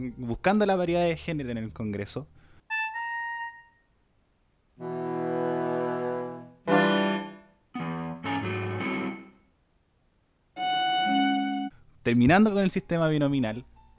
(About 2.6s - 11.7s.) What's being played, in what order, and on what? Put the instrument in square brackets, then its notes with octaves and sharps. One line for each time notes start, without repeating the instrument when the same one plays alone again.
[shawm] A5
A#5
[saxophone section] B2 E3
[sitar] E3 D4 F4 [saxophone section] G3
[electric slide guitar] E3 B3
G#2 E3 C#4 A4 G#5 A#5
G#2 F#3 A3
F#3 G3 C4 E4 A4
[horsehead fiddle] F#5
[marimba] G#3 C#4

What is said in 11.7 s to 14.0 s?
terminando con el sistema binominal,